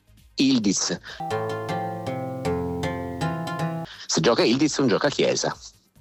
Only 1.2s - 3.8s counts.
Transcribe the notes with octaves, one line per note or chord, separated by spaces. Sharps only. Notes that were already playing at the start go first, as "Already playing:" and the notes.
Already playing: E3 G4
A2 F4
F4
F3 G4
C3
F2
F3
E3 F4
F4
E3